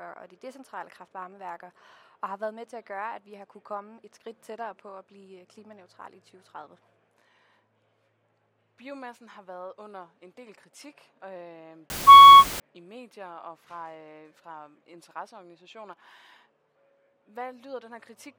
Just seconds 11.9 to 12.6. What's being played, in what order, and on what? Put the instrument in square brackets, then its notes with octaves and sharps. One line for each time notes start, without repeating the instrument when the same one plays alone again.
[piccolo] C#6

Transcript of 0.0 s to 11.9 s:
og de decentrale kraftvarmeværker, og har været med til at gøre, at vi har kunne komme et skridt tættere på at blive øh, klimaneutrale i 2030. Biomassen har været under en del kritik øh,